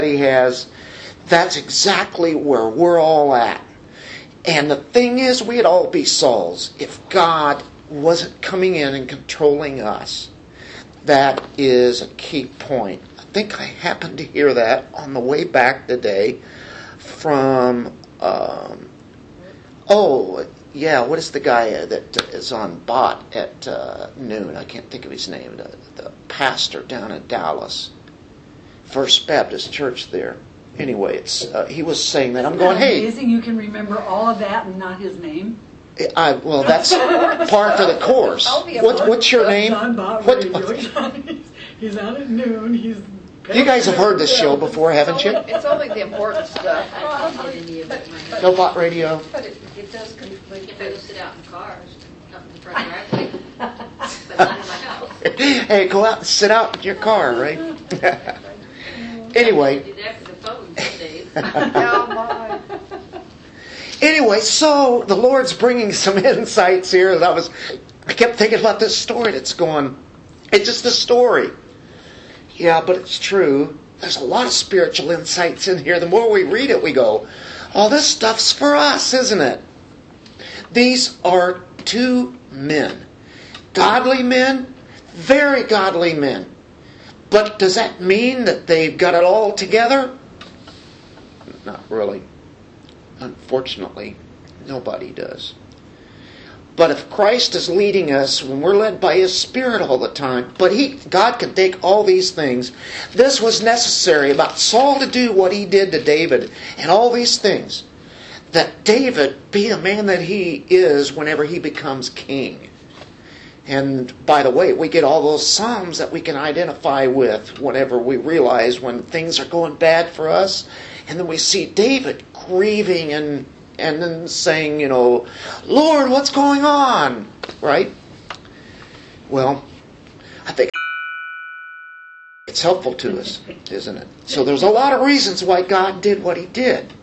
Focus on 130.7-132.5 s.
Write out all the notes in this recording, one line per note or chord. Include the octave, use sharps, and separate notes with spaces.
E6 F#6 D7 D#7 F#7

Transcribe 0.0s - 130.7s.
he has. That's exactly where we're all at. And the thing is, we'd all be Sauls if God wasn't coming in and controlling us. That is a key point. I think I happened to hear that on the way back today from, um, oh, yeah, what is the guy that is on bot at uh, noon? I can't think of his name. The, the pastor down in Dallas, First Baptist Church there. Anyway, it's uh, he was saying that. I'm Isn't going, that hey, Amazing, you can remember all of that and not his name. I, well, that's part of the course. I'll be a What, what's your name? John Bott What- He's, he's out at noon. He's You guys have heard this show before, haven't you? It's only the important stuff. Probably, but, but, No bot radio. But it, it does conflict. You can go sit out in cars, up in the front driveway, but not in my house. hey, go out and sit out in your car, right? anyway, Do that for the phone some. Oh, my. anyway, so the Lord's bringing some insights here. And I was, I kept thinking about this story that's going. It's just a story. Yeah, but it's true. There's a lot of spiritual insights in here. The more we read it, we go, all this stuff's for us, isn't it? These are two men. Godly men, very godly men. But does that mean that they've got it all together? Not really. Unfortunately, nobody does. But if Christ is leading us when we're led by His Spirit all the time, but He, God can take all these things. This was necessary about Saul to do what he did to David and all these things. That David be the man that he is whenever he becomes king. And by the way, we get all those Psalms that we can identify with whenever we realize when things are going bad for us. And then we see David grieving and, and then saying, you know, Lord, what's going on? Right? Well, I think